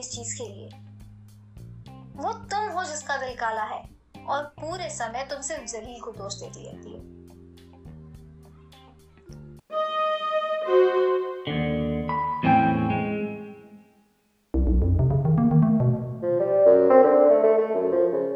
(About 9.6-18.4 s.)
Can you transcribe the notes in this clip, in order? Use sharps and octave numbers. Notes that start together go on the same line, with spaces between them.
D#5
F#4 C5
D#2 D3
B5
E2 A2 C4 C#4 G5
G#3
C2
B1
F2
C3
C#3
D#3
A#3
D#3
A3
B2
F3
G3
F#2
C4
D3
A3
A3
A3
F#2
F3
C#3